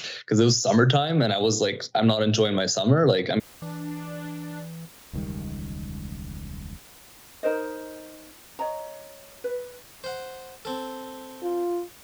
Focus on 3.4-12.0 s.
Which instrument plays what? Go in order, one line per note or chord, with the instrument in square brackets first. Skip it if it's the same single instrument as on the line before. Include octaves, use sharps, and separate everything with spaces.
[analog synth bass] E3 [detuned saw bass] D4
[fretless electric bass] E1 C#2 D#3 G3
[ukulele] D#4 A#4 C5 D#5
C#5 D#5 A#5
B4
[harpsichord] C5 F#5
C4 A4
[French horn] F4